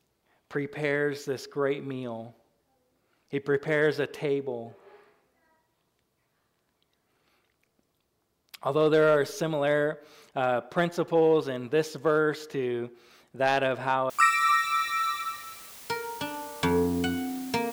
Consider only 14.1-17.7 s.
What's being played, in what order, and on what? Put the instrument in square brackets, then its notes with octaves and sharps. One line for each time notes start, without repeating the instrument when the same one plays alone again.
[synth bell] D6 E6 A#6 D7
[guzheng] A#4
D4
F2
F#5
A#3